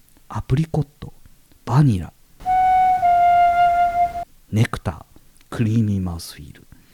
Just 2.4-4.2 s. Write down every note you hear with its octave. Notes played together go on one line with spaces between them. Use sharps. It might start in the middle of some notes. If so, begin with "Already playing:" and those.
F#5
F5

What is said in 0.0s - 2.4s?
アプリコットバニラ